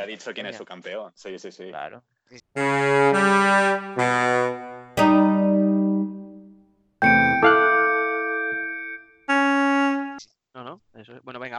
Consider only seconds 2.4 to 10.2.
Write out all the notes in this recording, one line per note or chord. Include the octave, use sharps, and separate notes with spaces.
C#3
G3
B2
G3 D#4
E2 C3 A3 G5 G6 C#7 D7
E4 A4 F5 D6 F#6
C#4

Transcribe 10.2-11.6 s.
No, no, eso es- Bueno, venga,